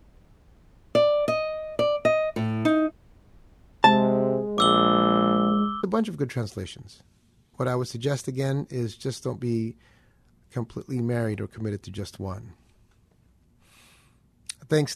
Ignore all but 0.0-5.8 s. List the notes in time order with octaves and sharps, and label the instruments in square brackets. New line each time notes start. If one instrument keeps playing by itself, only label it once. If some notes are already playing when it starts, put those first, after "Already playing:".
[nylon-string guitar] D5
D#5
D5
D#5
A2
D#4
[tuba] C3 [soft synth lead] G#3 [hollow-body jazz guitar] A5
[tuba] A#1 [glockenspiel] D6 E6 G7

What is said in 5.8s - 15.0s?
a bunch of good translations. What I would suggest again is just don't be completely married or committed to just one. Thanks,